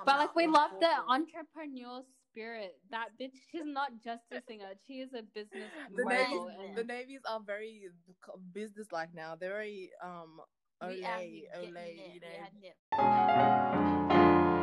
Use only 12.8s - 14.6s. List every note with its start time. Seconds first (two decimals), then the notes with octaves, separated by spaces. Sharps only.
12.92 A5
12.98 B2 G#3 C#4 G#4 G#5
13.17 F#5
13.28 F5
13.35 B2 G#3 C#4 F#4 F#5
13.73 F2 D3 G#3
14.10 F2 D3 G#3 F4 F5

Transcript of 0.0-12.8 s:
But like we love the full- entrepreneur spirit. That bitch, she's not just a singer; she is a business The mogul. Navies- and- The navies are very business like now. They're very um We out olay, here olay. You know.